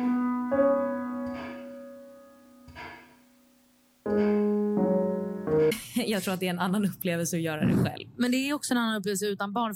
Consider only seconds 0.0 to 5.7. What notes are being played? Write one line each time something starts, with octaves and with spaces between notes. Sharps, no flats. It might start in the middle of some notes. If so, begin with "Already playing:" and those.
Already playing: B3
C#4
G#3
F#3
D#3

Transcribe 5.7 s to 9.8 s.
jag tror att det är en annan upplevelse att göra det själv. Men det är också en annan upplevelse utan barn.